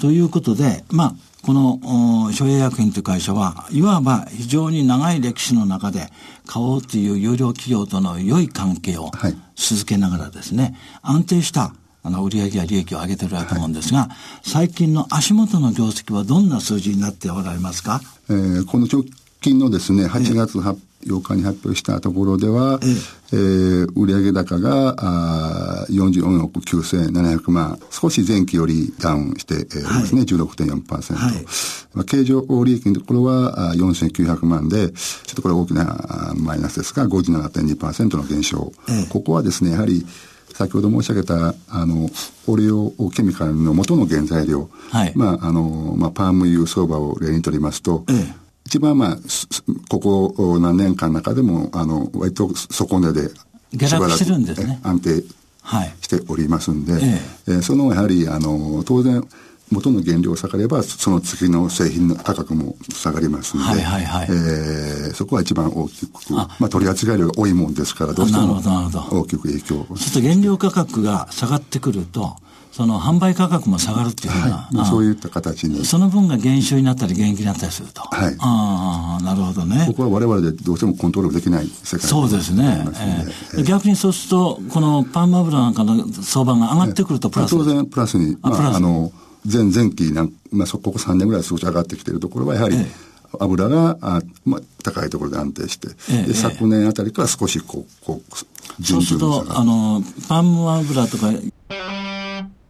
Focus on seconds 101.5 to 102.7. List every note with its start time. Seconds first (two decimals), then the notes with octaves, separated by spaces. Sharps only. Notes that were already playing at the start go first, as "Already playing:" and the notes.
101.71 G3
101.79 F#3
101.88 G3